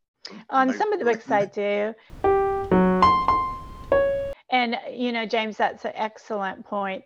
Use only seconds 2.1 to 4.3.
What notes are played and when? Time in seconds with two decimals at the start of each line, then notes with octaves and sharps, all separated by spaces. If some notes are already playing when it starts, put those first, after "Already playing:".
2.24 G4
2.71 F#3
3.02 C6
3.28 C6
3.92 C#5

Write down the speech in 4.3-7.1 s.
And, you know, James, that's an excellent point.